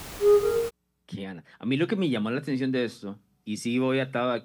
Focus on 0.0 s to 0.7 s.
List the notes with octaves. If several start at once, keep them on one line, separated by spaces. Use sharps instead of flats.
G#4
A#4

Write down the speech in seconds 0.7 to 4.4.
Qué ganas. A mí lo que me llamó la atención de esto, y sí voy atado a